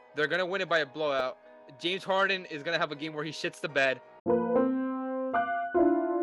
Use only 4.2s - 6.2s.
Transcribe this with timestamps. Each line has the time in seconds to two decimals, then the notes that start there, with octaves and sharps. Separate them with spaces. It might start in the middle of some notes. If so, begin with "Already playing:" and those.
4.26 F3 A#3 B4
4.55 C4
5.34 F5 D6 F#6
5.74 D4 E4 F4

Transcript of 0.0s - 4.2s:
They're gonna win it by a blowout. James Harden is gonna have a game where he shits the bed,